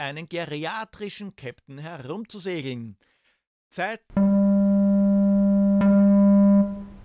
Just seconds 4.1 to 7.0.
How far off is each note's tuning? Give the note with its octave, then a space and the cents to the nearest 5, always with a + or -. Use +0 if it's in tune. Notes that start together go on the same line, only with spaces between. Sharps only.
G3 +25
G3 +35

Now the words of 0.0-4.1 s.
einem geriatrischen Captain herumzusegeln. Zeit